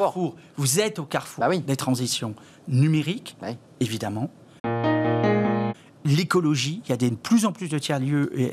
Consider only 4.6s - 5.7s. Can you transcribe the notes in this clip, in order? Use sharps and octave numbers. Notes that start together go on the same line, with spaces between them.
A#2
D#4
A#2
G#3
A#2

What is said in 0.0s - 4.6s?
Carrefour, vous êtes au carrefour bah des transitions numériques, évidemment.